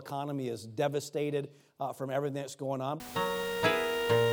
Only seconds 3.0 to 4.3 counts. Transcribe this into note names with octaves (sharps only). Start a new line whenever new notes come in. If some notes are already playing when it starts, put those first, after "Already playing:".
Already playing: B3
F#3 A#4
B3 E4 G#4 B4
A#2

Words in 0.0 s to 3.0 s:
economy is devastated uh, from everything that's going on.